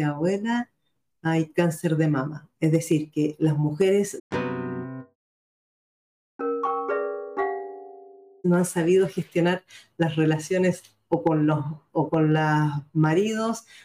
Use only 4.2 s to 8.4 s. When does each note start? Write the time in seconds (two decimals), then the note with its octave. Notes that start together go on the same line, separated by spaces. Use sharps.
4.32 G2 C3 F#3 B3 B4
6.39 C#4 A#4
6.63 A#4 G5 C#6
6.88 G#4 B4 D5 E5
7.37 D4 G4 F5 F#5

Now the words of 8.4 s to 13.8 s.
no han sabido gestionar las relaciones o con los, o con los maridos,